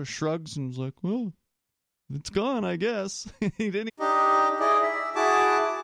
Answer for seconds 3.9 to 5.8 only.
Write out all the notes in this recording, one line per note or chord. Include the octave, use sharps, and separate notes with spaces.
D4 D#4 G4 D#5
E4 G#4 D5 D#5
E5
E4 F#4 G#4 A5 D6